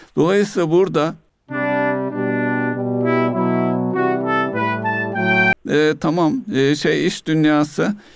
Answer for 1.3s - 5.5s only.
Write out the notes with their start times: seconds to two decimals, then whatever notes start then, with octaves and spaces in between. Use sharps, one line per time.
1.51 C3 G3 D4
2.11 B2 G3 D4
2.72 B2 G3
3.03 E4
3.33 B2 F#3 E4
3.93 C3 E3 G3 F#4
4.24 A4
4.54 A2 B4
4.59 G3
4.84 A5
5.15 A2 F#3 G5